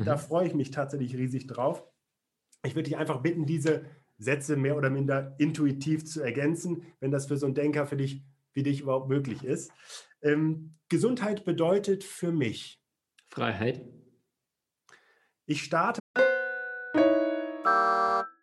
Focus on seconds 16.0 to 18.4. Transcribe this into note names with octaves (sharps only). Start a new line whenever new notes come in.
B3 C5 F#6
D#4 E4 C#5
G3 A#3 E6 G6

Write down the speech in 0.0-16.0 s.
Da freue ich mich tatsächlich riesig drauf. Ich würde dich einfach bitten, diese Sätze mehr oder minder intuitiv zu ergänzen, wenn das für so einen Denker für dich, wie dich überhaupt möglich ist. Ähm, Gesundheit bedeutet für mich Freiheit. Ich starte